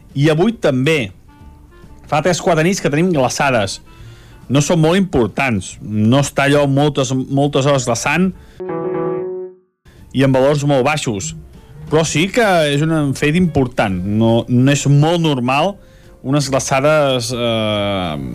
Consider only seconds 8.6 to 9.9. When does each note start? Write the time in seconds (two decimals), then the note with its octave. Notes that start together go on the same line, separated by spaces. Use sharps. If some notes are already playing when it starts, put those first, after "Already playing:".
Already playing: F#3
8.69 E3
8.84 F#3
8.94 E3
9.05 F#3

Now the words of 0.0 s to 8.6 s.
i avui també. Fa 3-4 nits que tenim glaçades no són molt importants. No està allò moltes, moltes hores glaçant